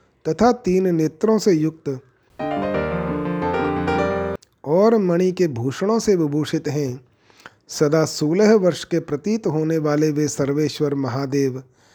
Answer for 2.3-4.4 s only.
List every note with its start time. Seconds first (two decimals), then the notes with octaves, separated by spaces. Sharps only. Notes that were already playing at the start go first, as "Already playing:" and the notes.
2.39 D3 D#5 G5
2.51 D5 F5
2.56 G2
2.62 C5 D#5
2.74 D#2 A#4 D5
2.91 F3
3.08 D3
3.25 F3
3.42 F2 A4 C5
3.53 G4 A#4
3.59 D3
3.64 G4
3.76 F2
3.87 G4 A#4
3.93 G3
3.98 A#4 D5
4.10 F2